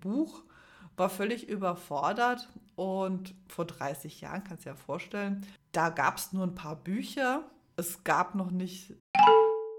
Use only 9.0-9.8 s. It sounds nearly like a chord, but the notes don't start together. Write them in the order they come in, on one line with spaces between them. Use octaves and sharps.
G5 G#5 B5 A4